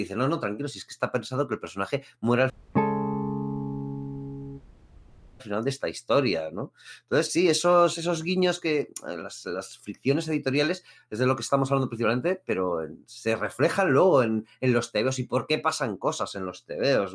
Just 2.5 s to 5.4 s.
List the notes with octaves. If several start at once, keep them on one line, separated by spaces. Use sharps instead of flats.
C#3 G#3 A4